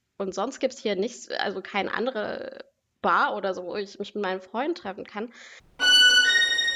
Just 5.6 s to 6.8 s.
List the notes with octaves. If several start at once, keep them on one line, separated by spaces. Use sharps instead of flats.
F#6
A#6